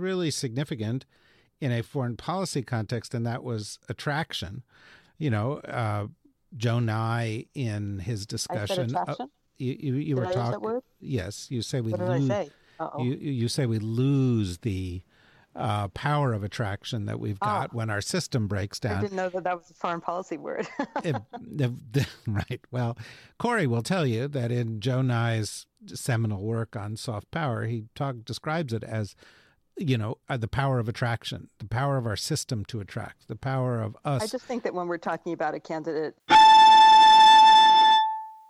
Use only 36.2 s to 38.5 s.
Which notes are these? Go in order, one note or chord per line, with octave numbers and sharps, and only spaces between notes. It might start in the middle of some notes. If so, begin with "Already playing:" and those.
A5 A6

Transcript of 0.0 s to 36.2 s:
really significant in a foreign policy context, and that was attraction. You know, uh, Joe Nye in his discussion. Uh, you, you, you were talking. Yes, you say we what lose. I say? You you say we lose the uh, power of attraction that we've got when our system breaks down. I didn't know that that was a foreign policy word. Right. Well, Kori will tell you that in Joe Nye's seminal work on soft power, he talk describes it as, you know, uh, the power of attraction, the power of our system to attract, the power of us. I just think that when we're talking about a candidate